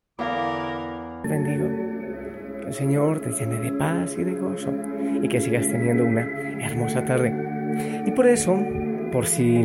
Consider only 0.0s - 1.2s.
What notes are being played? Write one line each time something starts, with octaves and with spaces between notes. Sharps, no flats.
E2 D3 E4 A#4 D5 F5 B5 D6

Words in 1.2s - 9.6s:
bendigo. Que el Señor te llene de paz y de gozo y que sigas teniendo una hermosa tarde. Y por eso, por si